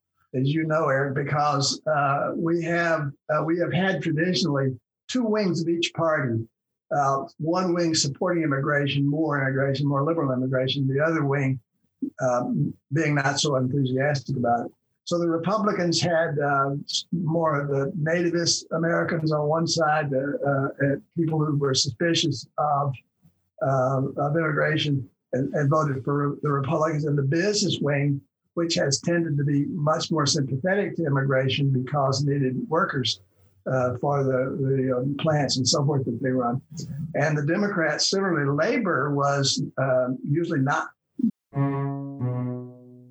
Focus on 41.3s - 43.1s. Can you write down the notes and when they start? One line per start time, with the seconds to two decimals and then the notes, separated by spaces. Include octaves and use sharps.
41.55 C#3
42.21 B2